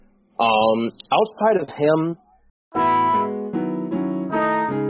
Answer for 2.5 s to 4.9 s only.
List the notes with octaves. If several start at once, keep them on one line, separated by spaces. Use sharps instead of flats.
A2 E3 B3 E4 F#4
G#3 B3 F#4
D#3 F#3 B3 E4
D#3 F#3 C#4 E4
D#3 A3 D#4 E4
C#3 G#3 D#4 G#4